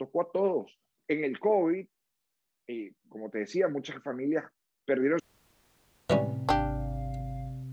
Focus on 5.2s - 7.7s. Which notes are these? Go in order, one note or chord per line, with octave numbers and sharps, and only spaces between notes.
A2 C3 E3 G3 C#4
G#1 D4 G4 F5